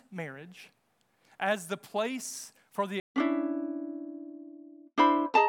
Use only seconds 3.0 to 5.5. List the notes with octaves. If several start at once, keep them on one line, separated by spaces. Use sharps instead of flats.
C#4 D4 E4
D4 E4 C5 B5
G#4 D#5 A5 A#5